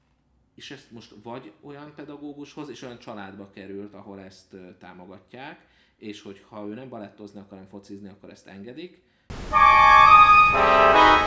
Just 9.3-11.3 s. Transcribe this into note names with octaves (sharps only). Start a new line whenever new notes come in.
D#5 G#5 A5 C#6 D6
D#6
G3 C4 G#4 A4 E5
D#4 F#4 B4 D#5 G#5 B5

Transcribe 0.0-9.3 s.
és ezt most vagy olyan pedagógushoz, és olyan családba került, ahol ezt támogatják, és hogy ha ő nem balettozni akar, hanem focizni, akkor ezt engedik,